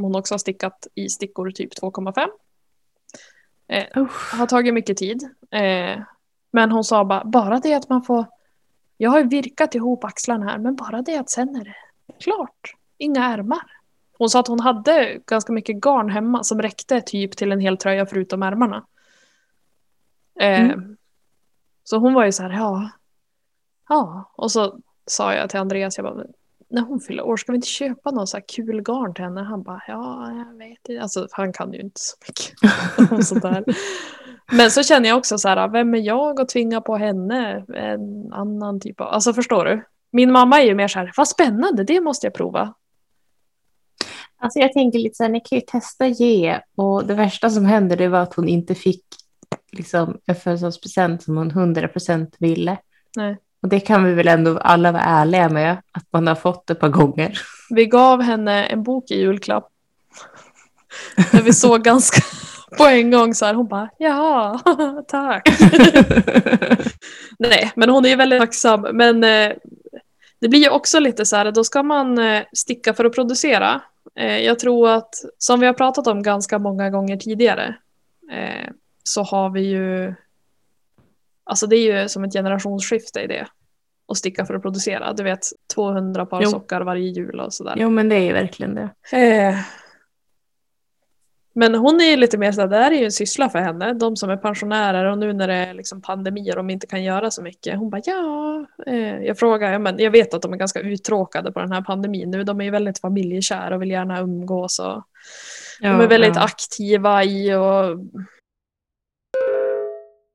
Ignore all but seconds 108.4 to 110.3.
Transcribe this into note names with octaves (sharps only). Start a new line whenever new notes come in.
C5
A#4
G#4
E5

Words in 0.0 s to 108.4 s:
hon också har stickat i stickor typ 2,5 Usch. har tagit mycket tid. Eh, men hon sa bara, bara det att man får... Jag har ju virkat ihop axlarna här, men bara det att sen är det klart. Inga ärmar. Hon sa att hon hade ganska mycket garn hemma som räckte typ till en hel tröja förutom ärmarna. Eh, Mm. Så hon var ju så här, ja. Ja, och så sa jag till Andreas, jag bara, när hon fyller år, ska vi inte köpa någon så här kul garn till henne? Han bara, ja, jag vet inte. Alltså, han kan ju inte så mycket sånt där. Men så känner jag också så här, vem är jag att tvinga på henne en annan typ av, alltså förstår du? Min mamma är ju mer så här, vad spännande, det måste jag prova. Alltså jag tänker lite så här, ni kan ju testa ge och det värsta som hände det var att hon inte fick liksom en födelsedagspresent som hon 100% ville. Nej. Och det kan vi väl ändå alla vara ärliga med, att man har fått ett par gånger. Vi gav henne en bok i julklapp. Där vi såg ganska på en gång så här, hon bara, ja, tack. Nej, men hon är ju väldigt tacksam. Men eh, det blir ju också lite så här, då ska man eh, sticka för att producera. Eh, jag tror att, som vi har pratat om ganska många gånger tidigare, eh, så har vi ju, alltså det är ju som ett generationsskifte i det. Att sticka för att producera. Du vet, 200 par Jo. sockar varje jul och sådär. Jo, men det är ju verkligen det. Eh. Men hon är ju lite mer såhär, det här är ju en syssla för henne, de som är pensionärer och nu när det är liksom pandemi och de inte kan göra så mycket. Hon bara ja, eh. jag frågar, ja, men jag vet att de är ganska uttråkade på den här pandemin nu, de är ju väldigt familjekära och vill gärna umgås och de är väldigt aktiva i och